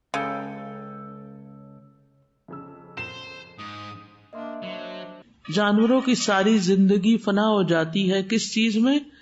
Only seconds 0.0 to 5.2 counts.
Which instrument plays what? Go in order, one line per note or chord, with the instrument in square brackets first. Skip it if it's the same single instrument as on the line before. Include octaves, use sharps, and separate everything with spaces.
[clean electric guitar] C#2 A4 G5 [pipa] C#3
[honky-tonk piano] F2 C#3 E6
[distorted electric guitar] C5 [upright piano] E7
[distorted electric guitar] G#2 [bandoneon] D#6
[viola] A#3 D4 [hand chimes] D#5 E5 C6
[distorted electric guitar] F#3 [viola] D4 C5